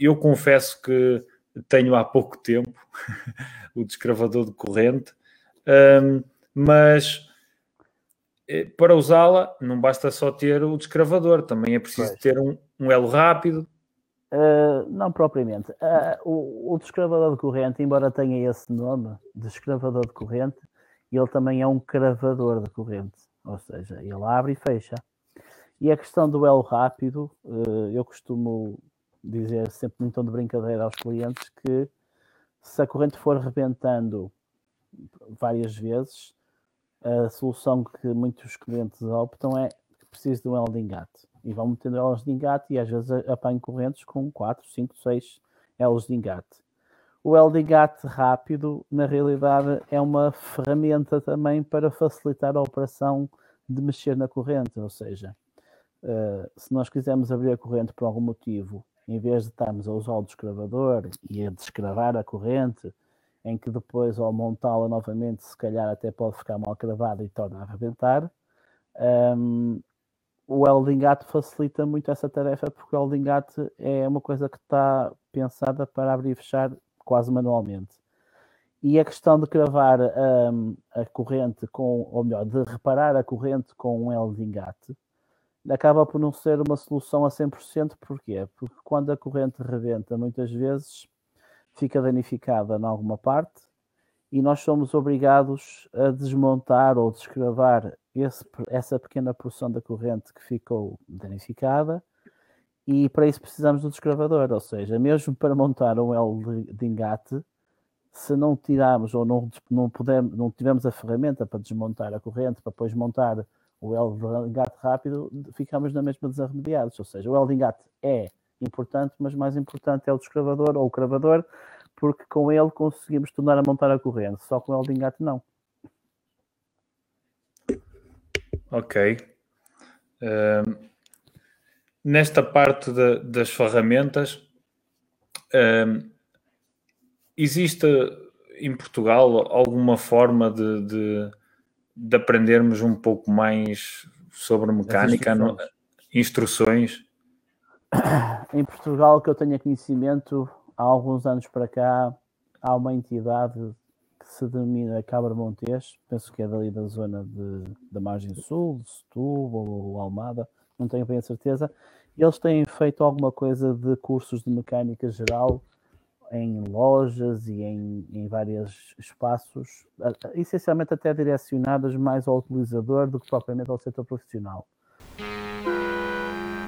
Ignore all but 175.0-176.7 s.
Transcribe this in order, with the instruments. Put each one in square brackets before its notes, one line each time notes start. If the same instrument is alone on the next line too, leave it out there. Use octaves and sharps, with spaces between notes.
[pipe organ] G#2 [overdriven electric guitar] G#3
[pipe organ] F#2 G5 [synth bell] F4 [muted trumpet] B4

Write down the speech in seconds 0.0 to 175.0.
Eu confesso que tenho há pouco tempo o descravador de corrente. Um, mas eh, para usá-la não basta só ter o descravador, também é preciso pois. ter um, um, elo rápido. Uh, não propriamente. Uh, o, o descravador de corrente, embora tenha esse nome, descravador de corrente, ele também é um cravador de corrente, ou seja, ele abre e fecha. E a questão do elo rápido, uh, eu costumo dizer sempre em tom de brincadeira aos clientes que se a corrente for rebentando várias vezes, a solução que muitos clientes optam é que preciso de um elo de engate. E vão metendo elos de engate e às vezes apanho correntes com 4, 5, 6 elos de engate. O elo de engate rápido, na realidade, é uma ferramenta também para facilitar a operação de mexer na corrente, ou seja, uh, se nós quisermos abrir a corrente por algum motivo, em vez de estarmos a usar o descravador e a descravar a corrente, em que depois, ao montá-la novamente, se calhar até pode ficar mal cravada e torna a arrebentar. Um, o Eldingate facilita muito essa tarefa porque o Eldingate é uma coisa que está pensada para abrir e fechar quase manualmente. E a questão de cravar um, a corrente com, ou melhor, de reparar a corrente com um Eldingate acaba por não ser uma solução a 100%. Porquê? Porque quando a corrente rebenta, muitas vezes fica danificada em alguma parte e nós somos obrigados a desmontar ou descravar esse, essa pequena porção da corrente que ficou danificada. E para isso precisamos do descravador, ou seja, mesmo para montar um L de, de engate, se não tirarmos ou não, não, podemos, não tivermos a ferramenta para desmontar a corrente, para depois montar o L de engate rápido, ficamos na mesma desarremediados, ou seja, o L de engate é importante, mas mais importante é o descravador ou o cravador, porque com ele conseguimos tornar a montar a corrente, só com o de engate não. Ok. Uh, nesta parte de, das ferramentas, um, existe em Portugal alguma forma de, de, de, aprendermos um pouco mais sobre mecânica, instruções? instruções? Em Portugal, que eu tenha conhecimento, há alguns anos para cá, há uma entidade que se denomina Cabra Montes, penso que é dali da zona de, da margem sul, de Setúbal ou Almada, não tenho bem a certeza. Eles têm feito alguma coisa de cursos de mecânica geral em lojas e em, em vários espaços, essencialmente até direcionadas mais ao utilizador do que propriamente ao setor profissional.